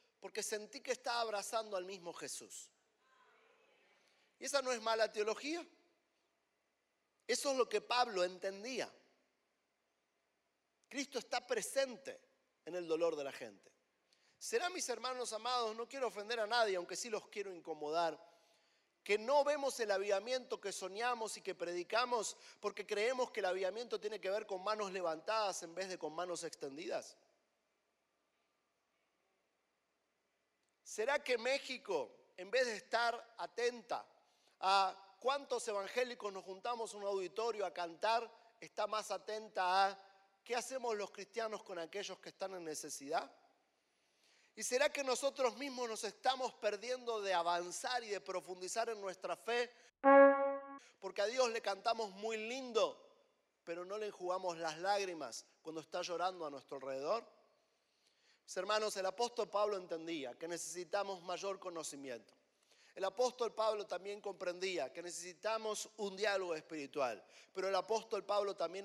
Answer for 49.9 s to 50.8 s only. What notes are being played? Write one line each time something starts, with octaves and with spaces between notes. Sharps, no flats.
C#4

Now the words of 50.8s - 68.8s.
porque a Dios le cantamos muy lindo, pero no le enjugamos las lágrimas cuando está llorando a nuestro alrededor? Mis hermanos, el apóstol Pablo entendía que necesitamos mayor conocimiento. El apóstol Pablo también comprendía que necesitamos un diálogo espiritual, pero el apóstol Pablo también